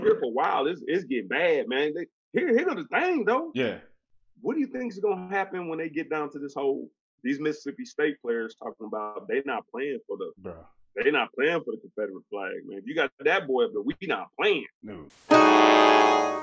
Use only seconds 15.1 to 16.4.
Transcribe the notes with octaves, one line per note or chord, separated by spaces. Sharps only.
A2 G3 D#4 F#4 G#4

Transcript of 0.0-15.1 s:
him here for a while. It's, it's getting bad, man. They, here, here's the thing, though. Yeah. What do you think is going to happen when they get down to this whole these Mississippi State players talking about they not playing for the Bro. they not playing for the Confederate flag, man. If you got that boy, but we not playing. No,